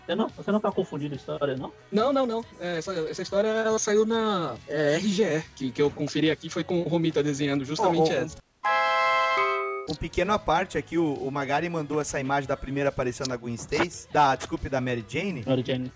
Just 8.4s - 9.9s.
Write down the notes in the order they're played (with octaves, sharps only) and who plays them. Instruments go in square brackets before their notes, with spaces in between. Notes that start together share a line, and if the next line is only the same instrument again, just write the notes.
[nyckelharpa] C5 E5 [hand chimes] G#5 G#6 [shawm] C6
[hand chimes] G4 D#6 C#7